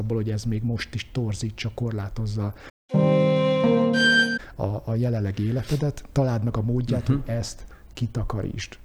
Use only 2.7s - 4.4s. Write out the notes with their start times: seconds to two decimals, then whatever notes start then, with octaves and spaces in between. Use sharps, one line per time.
2.94 D#3 G3 C4
3.64 A#3
3.96 G6